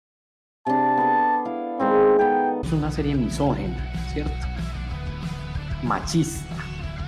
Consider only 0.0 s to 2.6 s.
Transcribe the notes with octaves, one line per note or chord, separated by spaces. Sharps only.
C3 D4 A5
B3 A4
E4 F5
D#3 G#3 C4 D#4
B3 A4 G5